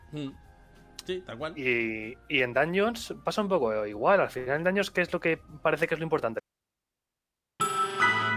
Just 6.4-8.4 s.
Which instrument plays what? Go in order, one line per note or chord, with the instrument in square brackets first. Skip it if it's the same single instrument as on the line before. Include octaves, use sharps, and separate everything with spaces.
[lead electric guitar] G#3 G4 [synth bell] E6
[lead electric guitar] A2 [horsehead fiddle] B5 [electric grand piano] D#6 F#6 B6